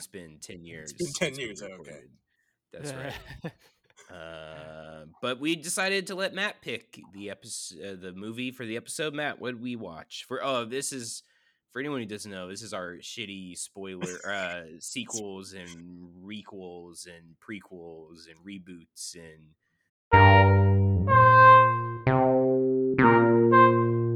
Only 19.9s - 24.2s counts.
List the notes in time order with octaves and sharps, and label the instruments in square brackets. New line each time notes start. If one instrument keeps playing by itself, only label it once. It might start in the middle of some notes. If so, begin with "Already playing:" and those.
[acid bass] G2 [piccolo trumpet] A#4
[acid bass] F2
G2
[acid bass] A#2 [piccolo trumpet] C5
[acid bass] C3
C3
[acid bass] A#2 [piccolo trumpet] A#4
[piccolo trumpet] C5